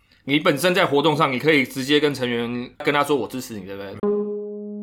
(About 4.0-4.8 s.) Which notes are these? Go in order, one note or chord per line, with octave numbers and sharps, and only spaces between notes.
G#3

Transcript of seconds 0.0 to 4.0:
你本身在活动上，你可以直接跟成员跟他说我支持你，对不对？